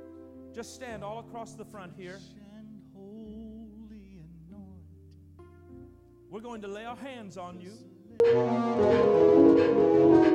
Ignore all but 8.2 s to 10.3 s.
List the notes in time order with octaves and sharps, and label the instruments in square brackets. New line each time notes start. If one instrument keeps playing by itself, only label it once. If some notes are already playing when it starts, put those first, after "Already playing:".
Already playing: [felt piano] A#4
[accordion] B2
A#3
B2
[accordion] G#3 [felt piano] G#4
[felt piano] A#4
[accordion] C#3
[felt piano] B4
[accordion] E3
[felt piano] G#4
[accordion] C#3 [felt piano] E4
[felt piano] C#4
[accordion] G#3 [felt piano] A#4
[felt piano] B4
[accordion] C#3
[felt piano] A#4
[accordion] E3 [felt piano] G#4
[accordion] C#3 [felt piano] G#4
[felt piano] E4
[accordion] D#4 [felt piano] F#4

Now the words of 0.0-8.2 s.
Just stand all across the front here. We're going to lay our hands on you.